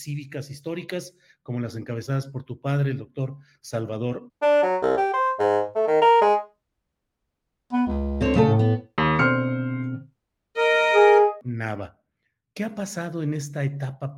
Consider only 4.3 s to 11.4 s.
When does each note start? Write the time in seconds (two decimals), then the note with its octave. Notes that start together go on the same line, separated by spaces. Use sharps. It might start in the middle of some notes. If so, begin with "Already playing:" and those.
4.42 D4
4.63 F#3
4.82 C2
4.97 G4
5.14 C5
5.39 G#2
5.75 A3
5.88 D#3
6.01 A#4
6.22 G#3
7.73 B3
7.87 C#2
8.21 D3 C4 C#5
8.35 A#2 C#3 A3 A4
8.46 A2
8.59 B3
8.98 D#2
9.19 B2 D3 C4 C5 F6 C#7
10.57 A#4 D#5
10.93 G#4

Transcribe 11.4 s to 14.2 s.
Nava. ¿Qué ha pasado en esta etapa?